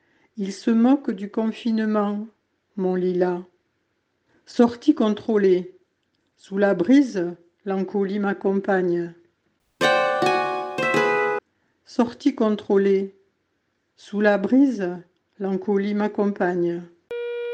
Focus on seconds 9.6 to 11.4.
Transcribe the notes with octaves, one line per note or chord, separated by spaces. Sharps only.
C5 D5 F#5 G5
F#4 G#5
C5 E5
G#4 B4